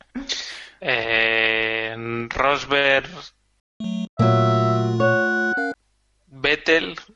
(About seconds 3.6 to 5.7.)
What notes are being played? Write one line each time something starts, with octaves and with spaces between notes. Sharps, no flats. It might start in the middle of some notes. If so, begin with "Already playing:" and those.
F#3 A3
A#2 F#3 A3 A#3 F4 E5
C#5 F#5
C#4 A#4 F5